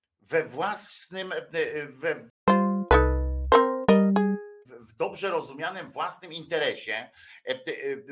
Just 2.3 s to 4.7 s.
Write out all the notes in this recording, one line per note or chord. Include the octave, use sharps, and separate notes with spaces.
G3 F4 C5
C2 D#4 A4 B4
C4 A#4 C5
G3 A#4 D#5
G#4